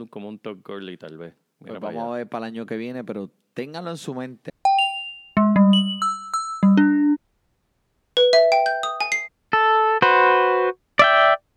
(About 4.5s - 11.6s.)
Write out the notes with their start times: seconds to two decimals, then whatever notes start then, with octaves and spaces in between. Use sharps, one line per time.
4.65 G5
4.79 F7
5.37 G#3
5.56 G3
5.73 F#7
6.02 E6
6.34 E6
6.63 G3
6.77 D4
8.17 B4
8.33 E5
8.52 G5
8.66 G6
8.83 D#6
9.00 G#5
9.12 C7
9.53 A4
10.02 F#4 B4 C5
10.99 D5 E5 G5